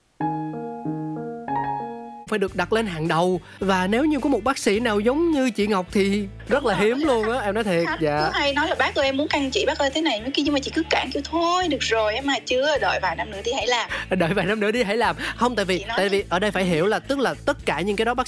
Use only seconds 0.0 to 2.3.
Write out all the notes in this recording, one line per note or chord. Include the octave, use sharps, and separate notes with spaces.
D#3 G#5
A#3
D#3
A#3
C#3 G#5
A#5
G#5
A#3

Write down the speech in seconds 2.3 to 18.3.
phải được đặt lên hàng đầu. Và nếu như có một bác sĩ nào giống như chị ngọc thì rất là hiếm luôn á em nói thiệt khách dạ. cứ hay nói là bác ơi em muốn căng chị bác ơi thế này mới kia nhưng mà chị cứ cản kêu thôi được rồi em mà chưa đợi vài năm nữa thì hãy làm đợi vài năm nữa đi hãy làm không tại vì tại vì ở đây phải hiểu là tức là tất cả những cái đó bác